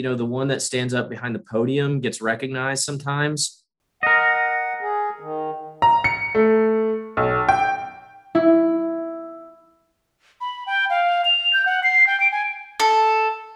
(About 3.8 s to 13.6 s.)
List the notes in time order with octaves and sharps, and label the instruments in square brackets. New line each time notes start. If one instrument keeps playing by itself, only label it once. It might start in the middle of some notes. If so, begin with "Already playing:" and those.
[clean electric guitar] A#4 D#5 [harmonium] F#5
[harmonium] G#4
D#3
[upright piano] A#5
C#7
A3
B1
G5
[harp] E4
[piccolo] B5
G5
F5
F7
G6
F#5
C7
G5
D7
G#5
[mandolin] A4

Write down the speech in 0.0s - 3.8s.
know, the one that stands up behind the podium gets recognized sometimes.